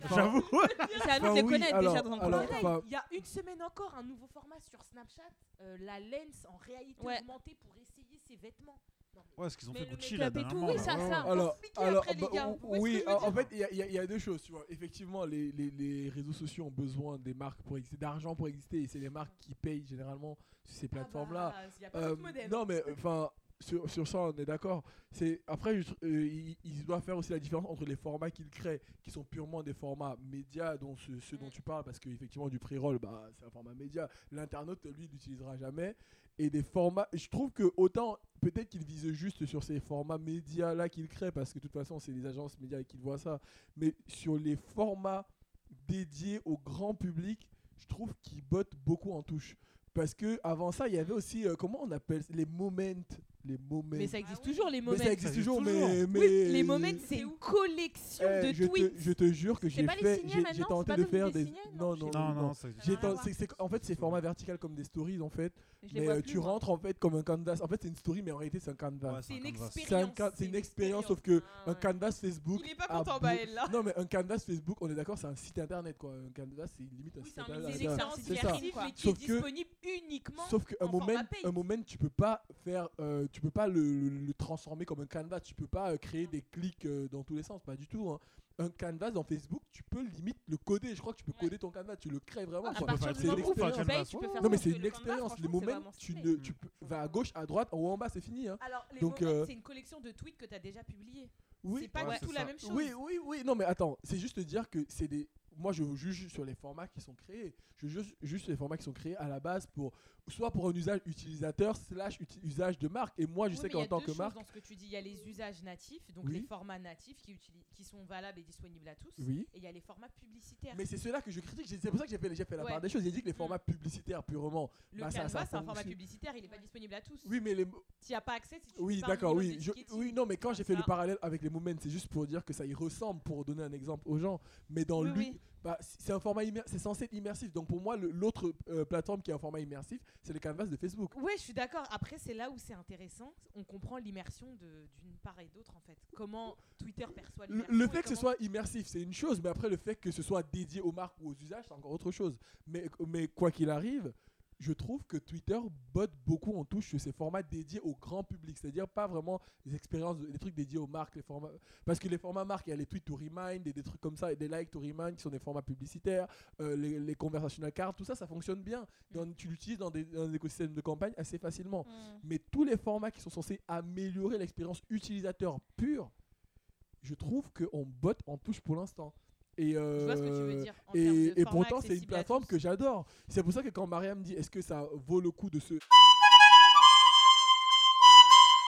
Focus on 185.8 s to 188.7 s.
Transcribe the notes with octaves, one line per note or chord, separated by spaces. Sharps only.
B5
G#5
B5
G#5
B5
D6
C6
B5
C6
C6
B5
C6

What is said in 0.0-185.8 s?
enfin, J'avoue. C'est à nous de les oui, connaître alors- déjà dans un alors, Il y a une semaine encore un nouveau format sur Snapchat, euh, la lens en réalité Ouais. augmentée pour essayer ses vêtements. Non, mais- Ouais, ce qu'ils ont Mais fait Gucci là et dernièrement. oui, ça, ça. alors, alors après, les bah, gars. oui, veux en, fait, il y, a- y y deux choses, tu vois. Effectivement, les, les, les réseaux sociaux ont besoin des marques pour exister, d'argent pour exister, et c'est les marques qui payent généralement sur ces plateformes-là. Ah bah, y a pas Euh, non, mais enfin, sur, sur ça, on est d'accord. C'est après, je euh, il, il doit faire aussi la différence entre les formats qu'il crée, qui sont purement des formats médias, dont ce, ce dont Mm. tu parles, parce qu'effectivement, du pré-roll, bah, c'est un format média. L'internaute, lui, il l'utilisera jamais. Et des formats, je trouve que autant peut-être qu'il vise juste sur ces formats médias là qu'il crée, parce que de toute façon, c'est les agences médias qui voient ça. Mais sur les formats dédiés au grand public, je trouve qu'il botte beaucoup en touche. Parce que avant ça, il y avait aussi, euh, comment on appelle les moments Les moments. Mais ça existe Ah oui. toujours les Mais moments. ça existe Ça existe toujours, toujours. mais. mais... Oui, les moments, c'est une collection Eh, de je, tweets. te, je te jure que j'ai fait. J'ai tenté pas de faire des Non, Non, non, c'est- en fait, c'est format vertical comme des stories en fait. Je Mais euh, plus, tu moi. rentres en fait comme un canvas. En fait, c'est une story, mais en réalité, c'est un canvas. Ouais, C'est une expérience. C'est une expérience, sauf que Ah, un ouais. canvas Facebook. Il est pas content, Baël, là. Non, mais un canvas Facebook, on est d'accord, c'est un site internet quoi. Un canvas, c'est limite un Oui, site c'est un internet. c'est une expérience immersive, mais qui Sauf est que- disponible uniquement. Sauf qu'un en moment, tu peux pas faire, tu peux pas le, le- le transformer comme un canvas. Tu peux pas euh, créer des clics euh, dans tous les sens, pas du tout. hein. Un canvas dans Facebook, tu peux limite le coder. Je crois que tu peux coder ton canvas. Tu le crées vraiment. Quoi. des moment où expériences. tu payes, peux faire Non mais c'est une le expérience. Les c'est moments, tu ne, tu peux, va à gauche, à droite, en haut, en bas, c'est fini. Hein. Alors, les Donc, moments, euh, c'est une collection de tweets que tu as déjà publiés. Oui. C'est pas Ouais, du tout c'est la même chose. Oui, oui, oui. Non mais attends, c'est juste dire que c'est des. Moi, je juge sur les formats qui sont créés. Je juge juste sur les formats qui sont créés à la base pour soit pour un usage utilisateur slash uti- usage de marque. Et moi, je Oui, sais qu'en tant que marque, dans ce que tu dis, il y a les usages natifs, donc Oui. les formats natifs qui, qui sont valables et disponibles à tous, oui. et il y a les formats publicitaires. Mais c'est cela que je critique. C'est pour ça que j'ai fait, fait la Ouais. part des choses. J'ai dit que les Mm. formats publicitaires purement. le bah, Canva, c'est un format publicitaire, il n'est pas disponible à tous. Oui, mais les. Tu n'y as pas accès si tu Oui, d'accord, oui. Je- oui, non, mais quand j'ai fait le parallèle avec les moments, c'est juste pour dire que ça y ressemble, pour donner un exemple aux gens. Mais dans lui. Bah, c'est un format c'est censé être immersif. Donc pour moi, l'autre euh, plateforme qui a un format immersif, c'est le canvas de Facebook. Ouais, je suis d'accord. Après, c'est là où c'est intéressant. On comprend l'immersion d'une part et d'autre, en fait. Comment Twitter perçoit Le, l'immersion. le fait que ce soit immersif, c'est une chose, mais après le fait que ce soit dédié aux marques ou aux usages, c'est encore autre chose. Mais, mais quoi qu'il arrive, je trouve que Twitter botte beaucoup en touche sur ces formats dédiés au grand public, c'est-à-dire pas vraiment des expériences, des trucs dédiés aux marques, les formats, parce que les formats marques, il y a les tweets to remind, des trucs comme ça, et des likes to remind qui sont des formats publicitaires, euh, les, les conversational cards, tout ça, ça fonctionne bien. Dans- tu l'utilises dans des, dans des écosystèmes de campagne assez facilement. Mm. Mais tous les formats qui sont censés améliorer l'expérience utilisateur pure, je trouve qu'on botte en touche pour l'instant. Et, Je vois ce que tu euh, veux dire. en termes de et, pourtant, c'est une à plateforme que j'adore. C'est pour ça que quand Mariam dit est-ce que ça vaut le coup de se.